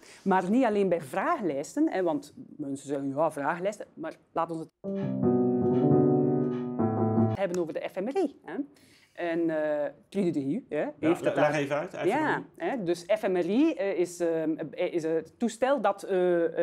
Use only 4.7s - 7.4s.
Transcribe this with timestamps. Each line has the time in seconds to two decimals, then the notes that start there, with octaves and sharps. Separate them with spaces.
4.84 G3
5.02 C3
5.23 B2
5.61 B2
5.71 C3
5.81 D3
5.91 B2
6.79 A2
6.97 A2
7.17 A2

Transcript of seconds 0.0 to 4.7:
Maar niet alleen bij vragenlijsten, hè, want mensen zeggen ja, vragenlijsten, maar laten we het